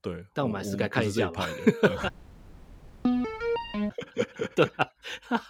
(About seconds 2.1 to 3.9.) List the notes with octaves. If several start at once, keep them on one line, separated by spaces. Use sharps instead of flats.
B3
A4
A#4
A#5
G#3